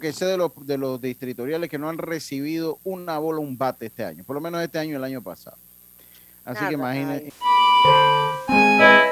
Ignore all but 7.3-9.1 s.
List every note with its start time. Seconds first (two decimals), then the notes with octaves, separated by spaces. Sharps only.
7.43 B5 D6
7.85 D3 C5
8.49 G#3 C4 G#5
8.80 E4 B4 C#5 D#5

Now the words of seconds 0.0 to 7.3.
que sé de los, de los distritoriales que no han recibido una bola, un bate este año, por lo menos este año y el año pasado. Así que imagínense,